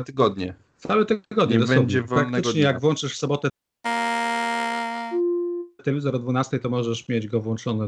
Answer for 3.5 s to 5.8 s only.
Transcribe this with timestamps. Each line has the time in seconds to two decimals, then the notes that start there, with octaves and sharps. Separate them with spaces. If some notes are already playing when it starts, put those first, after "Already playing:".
3.85 A#3
5.11 F4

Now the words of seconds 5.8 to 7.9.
telewizor o 12, to możesz mieć go włączony